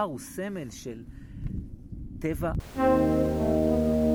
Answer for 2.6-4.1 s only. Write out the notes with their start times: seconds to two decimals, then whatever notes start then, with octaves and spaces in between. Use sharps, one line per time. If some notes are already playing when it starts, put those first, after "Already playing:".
2.77 D#2 C4
2.82 D#3
3.07 C4
3.37 A3
3.67 B3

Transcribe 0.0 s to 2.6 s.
הוא סמל של טבע